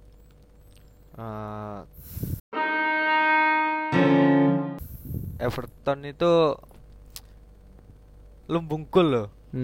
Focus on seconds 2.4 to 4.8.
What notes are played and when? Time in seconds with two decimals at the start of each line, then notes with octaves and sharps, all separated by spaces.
2.54 D#4
3.92 D3 F3 C#4